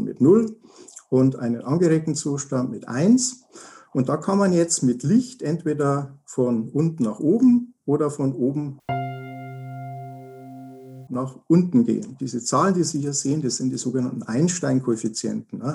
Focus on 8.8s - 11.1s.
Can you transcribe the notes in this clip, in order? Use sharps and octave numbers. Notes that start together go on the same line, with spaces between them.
C3 F5